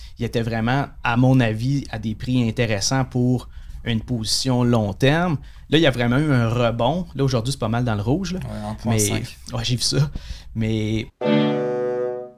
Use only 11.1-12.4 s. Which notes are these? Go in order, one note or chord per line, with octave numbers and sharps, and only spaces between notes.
B2 D3 A3 D4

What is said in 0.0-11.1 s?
il était vraiment, à mon avis, à des prix intéressants pour une position long terme. Là, il y a vraiment eu un rebond. Là, aujourd'hui, c'est pas mal dans le rouge. Là. Ouais, mais, j'ai vu ça. Mais.